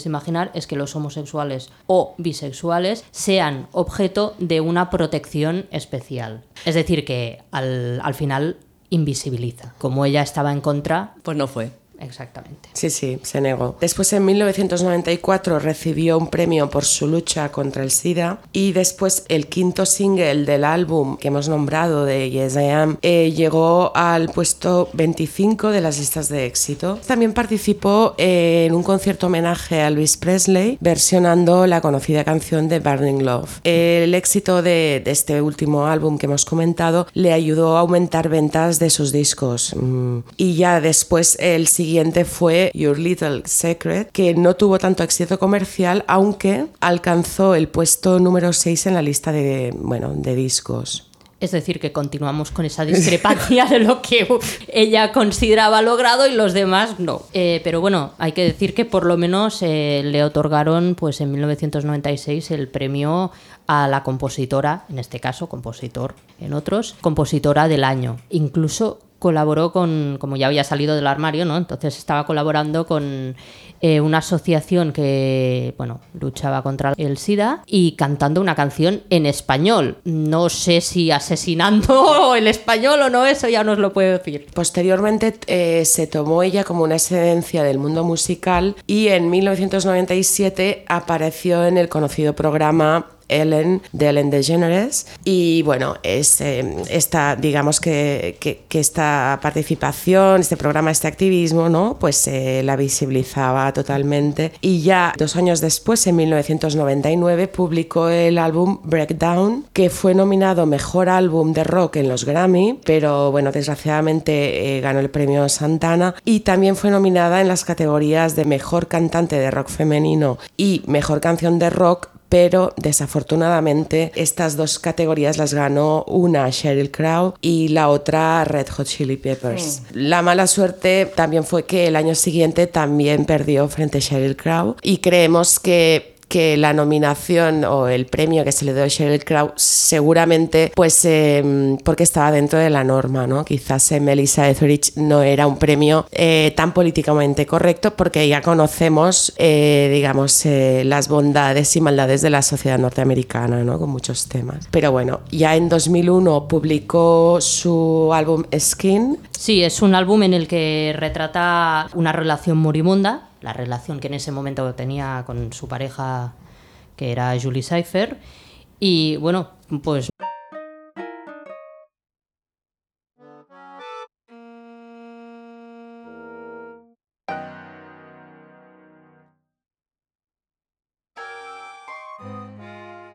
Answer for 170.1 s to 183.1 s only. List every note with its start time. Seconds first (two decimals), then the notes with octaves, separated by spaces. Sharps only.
170.20 C5 D5 A#5
170.52 D#4 D#5
170.96 E4 F4 A#4 G#5
171.27 D4 D#4
171.46 C#5 D#5
173.18 D3 B3
173.49 F#3 C#4
173.79 A4 B4 A5 D6
174.28 A#3
176.04 E2 A#4
177.28 F#2 D#3 B3 D#5 G5 F#6
181.17 F#2 A#4 G5 G#5 D6 E6
181.88 D#5 C6 C#6
182.20 G#2 B3 C4 D#6
182.60 G#3 F4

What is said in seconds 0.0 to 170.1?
imaginar, es que los homosexuales o bisexuales sean objeto de una protección especial. Es decir, que al, al final invisibiliza. Como ella estaba en contra, Pues no fue. Exactamente. Sí, sí, se negó. Después en 1994 recibió un premio por su lucha contra el SIDA y después el quinto single del álbum que hemos nombrado de Yes I Am eh, llegó al puesto 25 de las listas de éxito. También participó en un concierto homenaje a Elvis Presley versionando la conocida canción de Burning Love. El éxito de, de este último álbum que hemos comentado le ayudó a aumentar ventas de sus discos Mm, y ya después el siguiente fue Your Little Secret que no tuvo tanto éxito comercial aunque alcanzó el puesto número 6 en la lista de, bueno, de discos. Es decir, que continuamos con esa discrepancia de lo que ella consideraba logrado y los demás no. Eh, pero bueno, hay que decir que por lo menos eh, le otorgaron pues en 1996 el premio a la compositora, en este caso compositor en otros, compositora del año. Incluso colaboró con, como ya había salido del armario, ¿no? Entonces estaba colaborando con eh, una asociación que, bueno, luchaba contra el SIDA y cantando una canción en español. No sé si asesinando el español o no, eso ya no os lo puedo decir. Posteriormente eh, se tomó ella como una excedencia del mundo musical y en 1997 apareció en el conocido programa Ellen de Ellen DeGeneres. Y bueno es eh, esta digamos que, esta participación este programa este activismo no pues eh, la visibilizaba totalmente. Y ya dos años después en 1999 publicó el álbum Breakdown que fue nominado mejor álbum de rock en los Grammy pero bueno desgraciadamente eh, ganó el premio Santana y también fue nominada en las categorías de mejor cantante de rock femenino y mejor canción de rock pero desafortunadamente estas dos categorías las ganó una Sheryl Crow y la otra Red Hot Chili Peppers. La mala suerte también fue que el año siguiente también perdió frente a Sheryl Crow y creemos que que la nominación o el premio que se le dio a Sheryl Crow seguramente pues eh, porque estaba dentro de la norma, ¿no? Quizás eh, Melissa Etheridge no era un premio eh, tan políticamente correcto porque ya conocemos, eh, digamos, eh, las bondades y maldades de la sociedad norteamericana, ¿no? Con muchos temas. Pero bueno, ya en 2001 publicó su álbum Skin, Sí, es un álbum en el que retrata una relación moribunda, la relación que en ese momento tenía con su pareja, que era Julie Cypher. Y bueno, pues